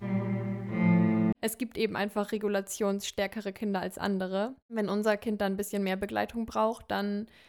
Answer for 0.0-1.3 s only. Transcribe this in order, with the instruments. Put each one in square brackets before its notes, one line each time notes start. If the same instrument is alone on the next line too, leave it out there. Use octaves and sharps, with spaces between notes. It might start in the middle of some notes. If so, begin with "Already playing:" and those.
Already playing: [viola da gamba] A#2 [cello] G3
[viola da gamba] A2 [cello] F3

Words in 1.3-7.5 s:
Es gibt eben einfach regulationsstärkere Kinder als andere. Wenn unser Kind dann ein bisschen mehr Begleitung braucht, dann